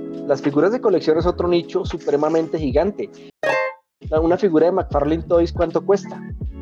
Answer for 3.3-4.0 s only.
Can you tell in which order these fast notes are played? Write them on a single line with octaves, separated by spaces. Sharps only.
D#5 C#5 A5 C5